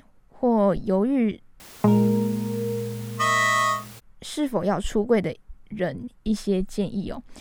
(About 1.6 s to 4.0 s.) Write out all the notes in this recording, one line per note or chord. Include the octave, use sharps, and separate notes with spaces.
A#2 G#3 A#4
D#5 E5 C#6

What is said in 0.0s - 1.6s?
或犹豫